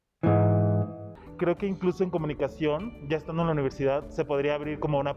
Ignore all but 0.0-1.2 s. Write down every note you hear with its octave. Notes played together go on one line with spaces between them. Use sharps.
G#2 E3